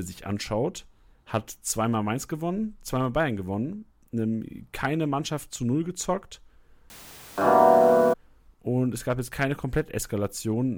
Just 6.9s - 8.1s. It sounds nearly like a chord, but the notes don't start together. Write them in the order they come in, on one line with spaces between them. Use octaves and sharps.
G2 E3 B2 A#3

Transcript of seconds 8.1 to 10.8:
und es gab jetzt keine Kompletteskalation.